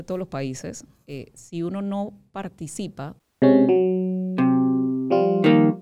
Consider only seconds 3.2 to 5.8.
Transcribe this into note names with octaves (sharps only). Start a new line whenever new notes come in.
C3 G#3 C#4
F#3
C3
F3 G3 F4
D#3 A#3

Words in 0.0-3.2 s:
en todos los países, eh, si uno no participa